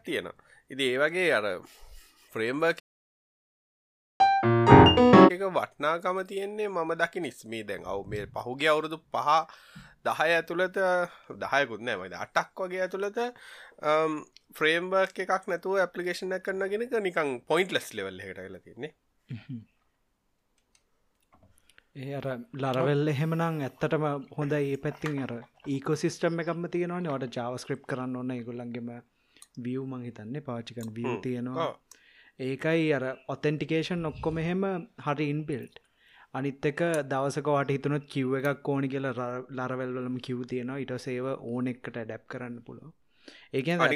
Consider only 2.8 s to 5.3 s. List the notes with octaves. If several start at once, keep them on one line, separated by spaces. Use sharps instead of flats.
G5
A#2
G#1 F2 C3 G#3 G#4 A#5
F7
B3
F#3 G3 C#4 E4 F#4